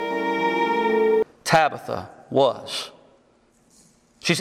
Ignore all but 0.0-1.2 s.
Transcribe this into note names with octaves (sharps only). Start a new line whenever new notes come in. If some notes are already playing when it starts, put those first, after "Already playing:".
Already playing: G3 E4 A4 A#4
C#4
F3
A3
G4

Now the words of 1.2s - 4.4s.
Tabitha was. She's